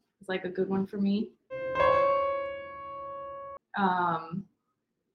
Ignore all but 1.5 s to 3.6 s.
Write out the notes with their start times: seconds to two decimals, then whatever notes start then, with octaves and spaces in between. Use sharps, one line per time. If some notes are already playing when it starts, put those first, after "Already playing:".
Already playing: C5
1.75 C5
1.80 C#5